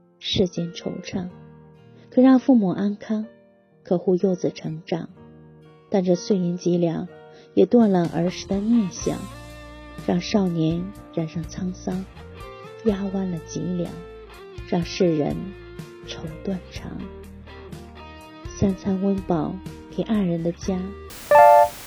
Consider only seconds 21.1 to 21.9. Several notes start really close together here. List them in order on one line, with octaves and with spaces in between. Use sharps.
D5 A5 F5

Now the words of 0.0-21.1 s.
世间惆怅，可让父母安康，可护幼子成长。但这碎银几两也断了儿时的念想，让少年染上沧桑。压弯了脊梁，让世人愁断肠。三餐温饱，给爱人的家，